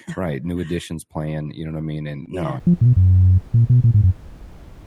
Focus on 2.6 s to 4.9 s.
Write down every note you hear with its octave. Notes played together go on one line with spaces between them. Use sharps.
F3
A#2
B2
F#2
A#2
B2
A#2
G#2
F#2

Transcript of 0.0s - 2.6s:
right, new editions plan, you know what I mean? And no, Yeah.